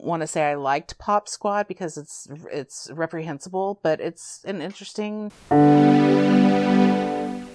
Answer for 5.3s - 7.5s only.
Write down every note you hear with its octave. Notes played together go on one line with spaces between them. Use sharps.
D3 G3 B3